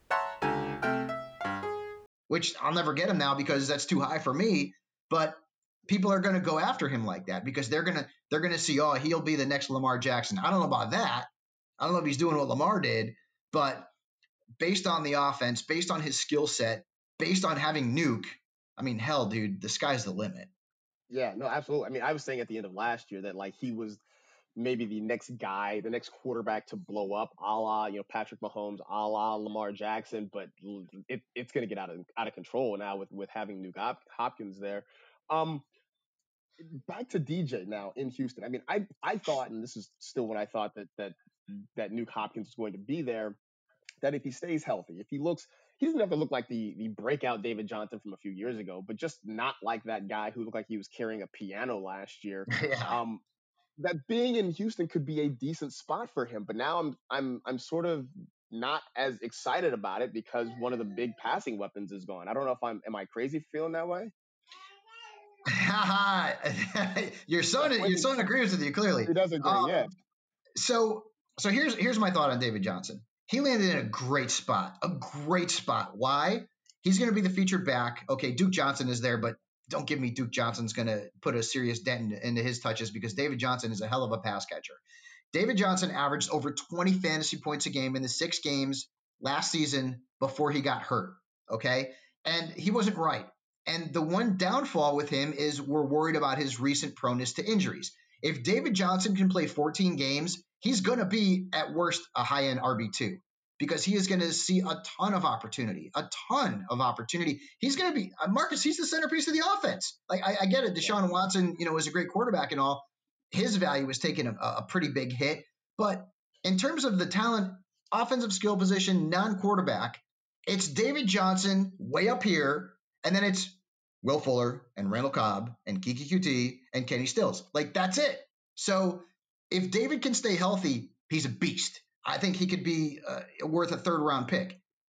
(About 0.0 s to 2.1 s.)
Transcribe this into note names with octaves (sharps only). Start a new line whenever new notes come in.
C#5 E5 F#5 A5 A#5 C6
C#2 D3 G4 G#5 A#5
C3 A3 G5 F6
E5
G2 F5
G#4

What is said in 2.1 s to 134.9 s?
which I'll never get him now because that's too high for me. But people are going to go after him like that because they're going to they're going to see oh he'll be the next Lamar Jackson. I don't know about that. I don't know if he's doing what Lamar did, but based on the offense, based on his skill set, based on having Nuke, I mean, hell, dude, the sky's the limit. Yeah, no, absolutely. I mean, I was saying at the end of last year that like he was maybe the next guy, the next quarterback to blow up, a la you know Patrick Mahomes, a la Lamar Jackson. But it, it's going to get out of out of control now with with having Nuke Hopkins there. Um, back to DJ now in Houston. I mean, I I thought, and this is still what I thought that that that Nuke Hopkins was going to be there. That if he stays healthy, if he looks, he doesn't have to look like the the breakout David Johnson from a few years ago, but just not like that guy who looked like he was carrying a piano last year. Yeah. Um, that being in Houston could be a decent spot for him. But now I'm I'm I'm sort of not as excited about it because one of the big passing weapons is gone. I don't know if I'm am I crazy feeling that way? your son, your son agrees with you clearly. He does agree. Um, yeah. So, so here's here's my thought on David Johnson. He landed in a great spot, a great spot. Why? He's going to be the featured back. Okay, Duke Johnson is there, but don't give me Duke Johnson's going to put a serious dent into his touches because David Johnson is a hell of a pass catcher. David Johnson averaged over 20 fantasy points a game in the six games last season before he got hurt. Okay. And he wasn't right. And the one downfall with him is we're worried about his recent proneness to injuries. If David Johnson can play 14 games, he's going to be at worst a high end RB2 because he is going to see a ton of opportunity, a ton of opportunity. He's going to be uh, Marcus. He's the centerpiece of the offense. Like I, I, get it. Deshaun Watson, you know, is a great quarterback and all. His value was taking a, a pretty big hit, but in terms of the talent, offensive skill position, non-quarterback, it's David Johnson way up here, and then it's Will Fuller and Randall Cobb and Keke Coutee and Kenny Stills. Like that's it. So if David can stay healthy, he's a beast. I think he could be uh, worth a third round pick.